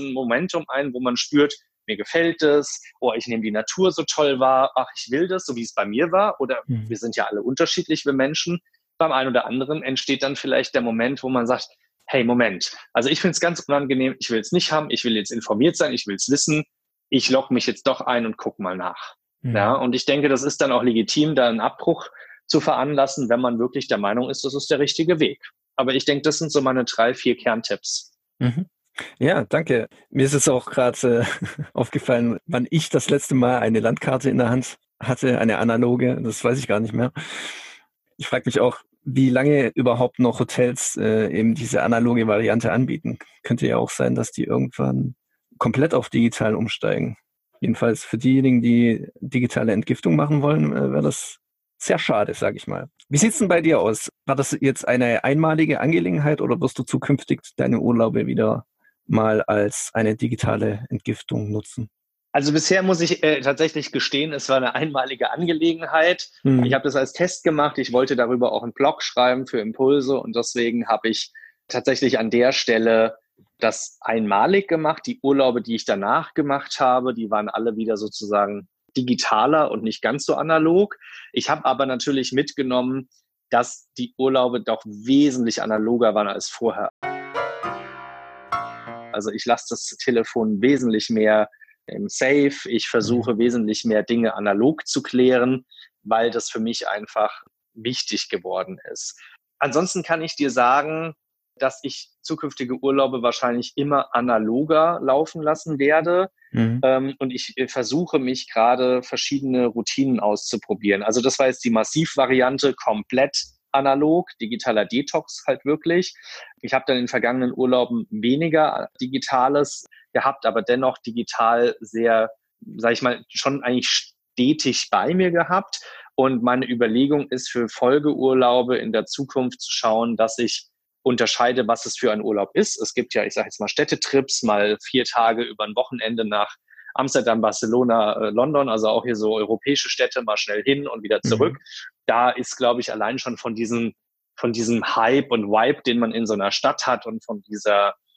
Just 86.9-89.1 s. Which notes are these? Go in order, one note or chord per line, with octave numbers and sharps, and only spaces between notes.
C#3 F#4 F#5
A#4 B4 C#5 D5 E5 F5
C2 G3 F4 D#6
A#1 F5 C#6 E6
A#2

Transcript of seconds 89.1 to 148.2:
Also ich lasse das Telefon wesentlich mehr im Safe. Ich versuche mhm. wesentlich mehr Dinge analog zu klären, weil das für mich einfach wichtig geworden ist. Ansonsten kann ich dir sagen, dass ich zukünftige Urlaube wahrscheinlich immer analoger laufen lassen werde. Mhm. Ähm, und ich äh, versuche mich gerade verschiedene Routinen auszuprobieren. Also das war jetzt die Massivvariante komplett analog, digitaler Detox halt wirklich. Ich habe dann in den vergangenen Urlauben weniger Digitales gehabt, aber dennoch digital sehr, sage ich mal, schon eigentlich stetig bei mir gehabt. Und meine Überlegung ist für Folgeurlaube in der Zukunft zu schauen, dass ich unterscheide, was es für ein Urlaub ist. Es gibt ja, ich sage jetzt mal Städtetrips, mal vier Tage über ein Wochenende nach Amsterdam, Barcelona, äh, London, also auch hier so europäische Städte mal schnell hin und wieder zurück. Mhm. Da ist, glaube ich, allein schon von diesem, von diesem Hype und Vibe, den man in so einer Stadt hat und von dieser